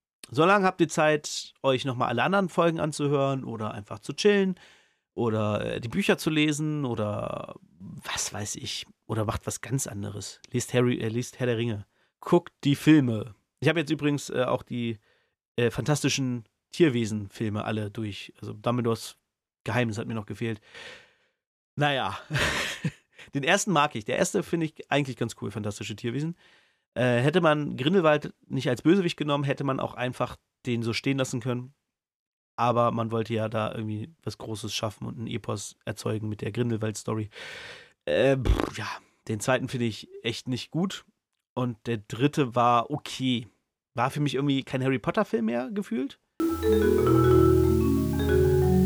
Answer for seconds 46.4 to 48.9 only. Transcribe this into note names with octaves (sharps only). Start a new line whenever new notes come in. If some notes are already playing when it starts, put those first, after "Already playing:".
Already playing: E4
E2
G#3 A4
G#4
B3 F#4
B2
E4
E2
F#4
D#3 E4
E2
A3
C#4
D#3
E2
G#4
C#3 F#4
E2
F#3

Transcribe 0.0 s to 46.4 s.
So lange habt ihr Zeit, euch nochmal alle anderen Folgen anzuhören oder einfach zu chillen oder äh, die Bücher zu lesen oder was weiß ich. Oder macht was ganz anderes. Liest Harry, äh, liest Herr der Ringe. Guckt die Filme. Ich habe jetzt übrigens äh, auch die äh, fantastischen Tierwesen-Filme alle durch. Also Dumbledores Geheimnis hat mir noch gefehlt. Naja, den ersten mag ich. Der erste finde ich eigentlich ganz cool, fantastische Tierwesen. Äh, hätte man Grindelwald nicht als Bösewicht genommen, hätte man auch einfach den so stehen lassen können. Aber man wollte ja da irgendwie was Großes schaffen und ein Epos erzeugen mit der Grindelwald-Story. Äh, ja, den zweiten finde ich echt nicht gut. Und der dritte war okay. War für mich irgendwie kein Harry Potter-Film mehr gefühlt.